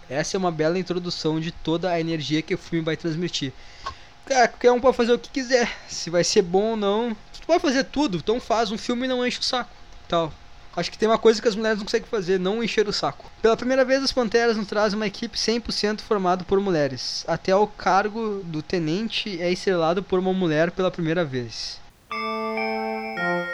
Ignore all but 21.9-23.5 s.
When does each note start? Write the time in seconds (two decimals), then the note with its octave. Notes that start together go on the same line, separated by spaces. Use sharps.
22.11 A3 D6 C7 C#7 E7
22.57 G5 C#7
23.17 F3 F6 A#6